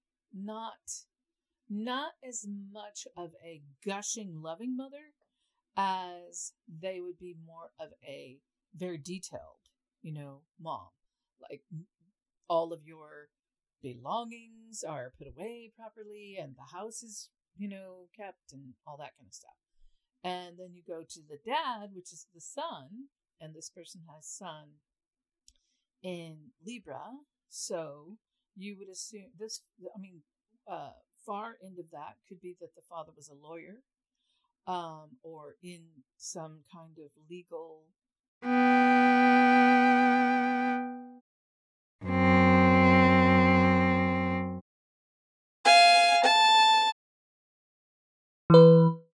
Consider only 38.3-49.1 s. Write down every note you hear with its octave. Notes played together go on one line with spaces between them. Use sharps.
B3 G5
F#2 C4
F5 G#5
A5
E3 B4